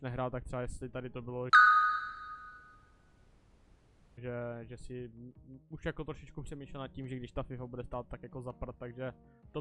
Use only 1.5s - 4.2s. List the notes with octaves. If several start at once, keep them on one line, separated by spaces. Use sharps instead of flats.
D#6 F#6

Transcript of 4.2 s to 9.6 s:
že, že si už jako trošičku přemýšlel nad tím, že když ta FIFA bude stát tak jako zaprat, takže to